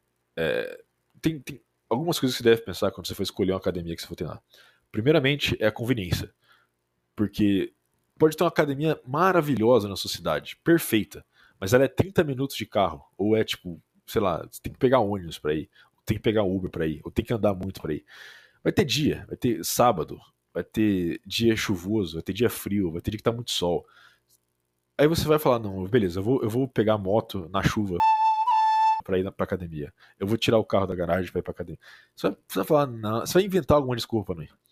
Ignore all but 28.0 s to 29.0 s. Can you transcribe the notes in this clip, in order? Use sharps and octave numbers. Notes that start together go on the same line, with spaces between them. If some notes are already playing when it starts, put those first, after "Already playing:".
Already playing: A5
B5
A5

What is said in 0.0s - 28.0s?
É, tem, tem algumas coisas que você deve pensar quando você for escolher uma academia que você for treinar. Primeiramente é a conveniência. Porque pode ter uma academia maravilhosa na sua cidade, perfeita, mas ela é 30 minutos de carro, ou é tipo, sei lá, você tem que pegar ônibus para ir, ou tem que pegar Uber para ir, ou tem que andar muito para ir. Vai ter dia, vai ter sábado, vai ter dia chuvoso, vai ter dia frio, vai ter dia que tá muito sol. Aí você vai falar, não, beleza, eu vou, eu vou pegar a moto na chuva